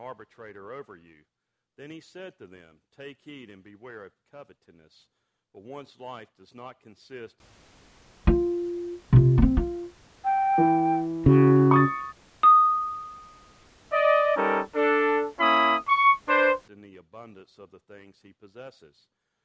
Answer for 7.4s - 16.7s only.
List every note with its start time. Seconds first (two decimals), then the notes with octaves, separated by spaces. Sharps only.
8.27 F4
9.13 C3 F4
9.38 B3 C4
9.57 F4
10.25 G5
10.58 E3
11.26 C#3 F#4
11.71 C#6 D#6 A6
12.43 D#6
13.92 D5 D#5
14.36 G3 C#4 D#4 A4 A#4
14.75 D4 A4
15.40 A#3 C#4 E4 B5 D#6
15.89 C#6
16.28 D4 B4 C5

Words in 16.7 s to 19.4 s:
in the abundance of the things he possesses.